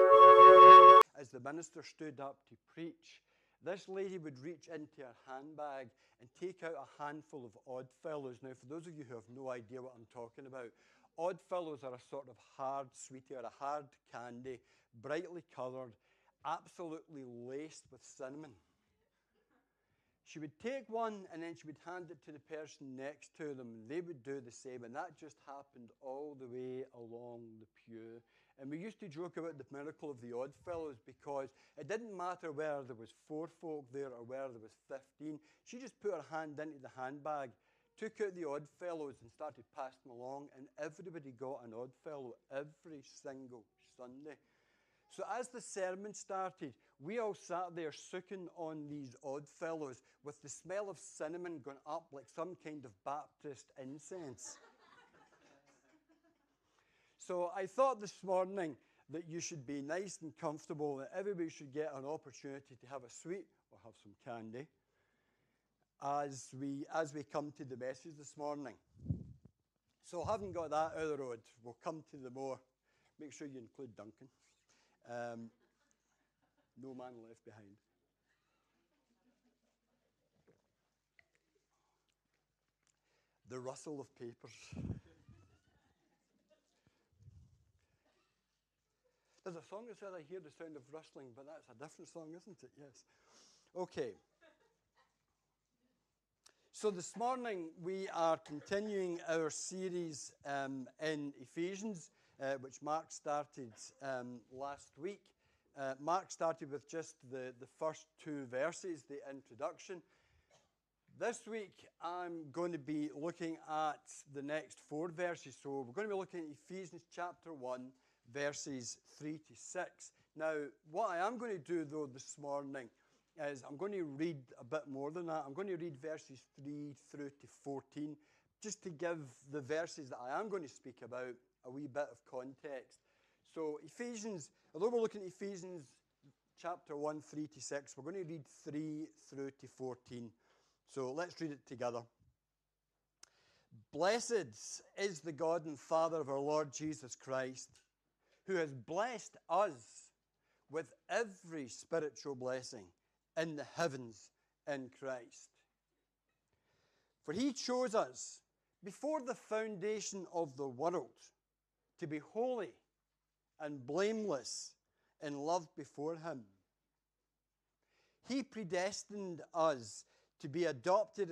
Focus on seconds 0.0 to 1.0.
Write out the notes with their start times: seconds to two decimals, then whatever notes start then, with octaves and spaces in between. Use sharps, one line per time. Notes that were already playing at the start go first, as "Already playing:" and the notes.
Already playing: F#4 A4 C#5
0.09 C#6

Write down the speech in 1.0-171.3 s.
as the minister stood up to preach, this lady would reach into her handbag and take out a handful of odd fellows. Now, for those of you who have no idea what I'm talking about, odd fellows are a sort of hard sweetie or a hard candy, brightly coloured, absolutely laced with cinnamon. She would take one and then she would hand it to the person next to them. They would do the same, and that just happened all the way along the pew. And we used to joke about the miracle of the odd fellows because it didn't matter whether there was four folk there or whether there was 15. She just put her hand into the handbag, took out the odd fellows, and started passing them along, and everybody got an odd fellow every single Sunday. So as the sermon started, we all sat there sucking on these odd fellows with the smell of cinnamon going up like some kind of Baptist incense. so I thought this morning that you should be nice and comfortable, that everybody should get an opportunity to have a sweet or have some candy as we, as we come to the message this morning. So having got that out of the road, we'll come to the more. Make sure you include Duncan. Um, no man left behind. The rustle of papers. There's a song that says, I hear the sound of rustling, but that's a different song, isn't it? Yes. Okay. So this morning we are continuing our series um, in Ephesians uh, which Mark started um, last week. Uh, Mark started with just the, the first two verses, the introduction. This week, I'm going to be looking at the next four verses. So, we're going to be looking at Ephesians chapter 1, verses 3 to 6. Now, what I am going to do, though, this morning is I'm going to read a bit more than that. I'm going to read verses 3 through to 14, just to give the verses that I am going to speak about a wee bit of context. So, Ephesians, although we're looking at Ephesians chapter 1, 3 to 6, we're going to read 3 through to 14. So, let's read it together. Blessed is the God and Father of our Lord Jesus Christ, who has blessed us with every spiritual blessing in the heavens in Christ. For he chose us before the foundation of the world to be holy and blameless in love before Him. He predestined us to be adopted